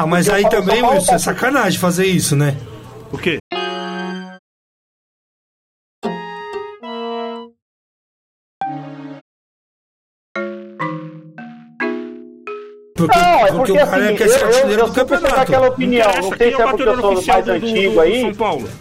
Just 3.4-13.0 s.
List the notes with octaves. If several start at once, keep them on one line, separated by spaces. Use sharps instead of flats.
F#3 F4 G#4 G6
F3 A3 G4 G#4 A#5
G4
A#3 E5 B5
D3 C#4 D#4 G5
G#3 F4 C#5
D#3 E3 D#4 D6
A#3
B3 D#4 F4 G#4 E5
G#4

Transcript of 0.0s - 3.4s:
Ah, mas aí também, Wilson, é sacanagem fazer isso, né? Por quê?